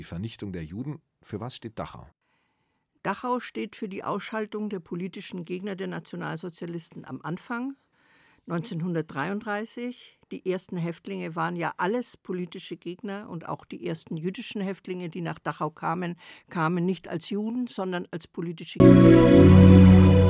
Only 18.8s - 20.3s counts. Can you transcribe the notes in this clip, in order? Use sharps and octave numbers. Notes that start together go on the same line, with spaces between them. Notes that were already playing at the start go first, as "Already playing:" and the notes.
Already playing: B2 F#3 C#4 E4 C#5
B4
F#2 D3 F#3 B4
B4
F#2 B4